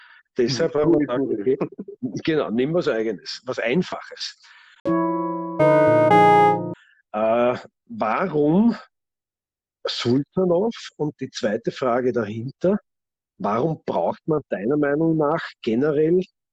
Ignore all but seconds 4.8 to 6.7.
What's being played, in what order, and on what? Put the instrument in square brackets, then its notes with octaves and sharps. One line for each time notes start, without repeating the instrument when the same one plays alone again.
[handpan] F3 E4 C#5
[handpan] D3 B4 [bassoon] D#4
[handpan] A#2
[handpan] F3 D#4 [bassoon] G#4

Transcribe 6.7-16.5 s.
Äh, warum Sultanov? Und die zweite Frage dahinter, warum braucht man deiner Meinung nach generell